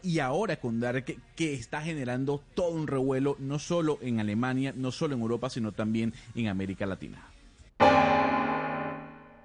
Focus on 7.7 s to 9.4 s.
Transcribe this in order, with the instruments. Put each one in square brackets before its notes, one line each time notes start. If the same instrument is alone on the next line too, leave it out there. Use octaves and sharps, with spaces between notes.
[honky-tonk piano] F#1 D#2 C4 D5 G5 G#5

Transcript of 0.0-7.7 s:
y ahora con Dark, que está generando todo un revuelo, no solo en Alemania, no solo en Europa, sino también en América Latina.